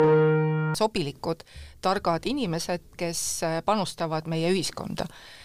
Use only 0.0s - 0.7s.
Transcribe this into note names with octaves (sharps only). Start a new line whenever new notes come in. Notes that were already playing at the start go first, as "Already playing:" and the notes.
Already playing: D#3 A#4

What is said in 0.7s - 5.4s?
sobilikud targad inimesed, kes panustavad meie ühiskonda